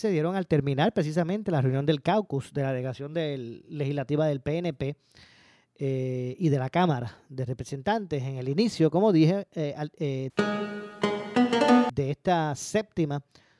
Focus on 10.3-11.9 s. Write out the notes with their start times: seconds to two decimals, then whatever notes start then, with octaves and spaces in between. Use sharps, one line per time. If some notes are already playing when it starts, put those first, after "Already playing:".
10.39 G#3
11.03 G#3
11.36 B3
11.53 A#3
11.61 D4
11.68 B3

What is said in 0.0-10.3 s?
se dieron al terminar precisamente la reunión del caucus de la delegación del, legislativa del PNP eh, y de la Cámara de Representantes en el inicio, como dije, eh,